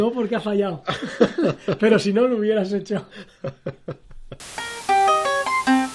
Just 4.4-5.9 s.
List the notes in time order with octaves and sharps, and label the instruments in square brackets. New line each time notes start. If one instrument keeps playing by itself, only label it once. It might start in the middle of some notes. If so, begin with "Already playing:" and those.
[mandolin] A#4
G4
D#5
C#5
C6
C4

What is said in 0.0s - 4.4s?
No porque ha fallado. pero si no, lo hubieras hecho.